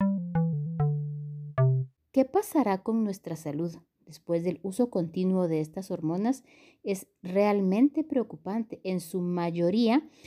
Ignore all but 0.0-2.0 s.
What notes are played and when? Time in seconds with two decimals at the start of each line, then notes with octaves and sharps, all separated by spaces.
0.01 G3
0.18 F3
0.35 E3
0.53 D3
0.66 E3
0.80 D3
1.58 C3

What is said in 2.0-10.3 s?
¿qué pasará con nuestra salud después del uso continuo de estas hormonas? Es realmente preocupante. En su mayoría,